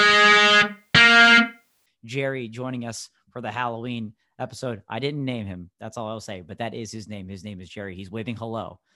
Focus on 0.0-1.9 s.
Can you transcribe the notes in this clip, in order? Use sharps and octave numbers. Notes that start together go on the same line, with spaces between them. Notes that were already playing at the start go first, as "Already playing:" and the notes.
Already playing: G#3
A#3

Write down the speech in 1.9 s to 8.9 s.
Jerry, joining us for the Halloween episode. I didn't name him. That's all I'll say, but that is his name. His name is Jerry. He's waving hello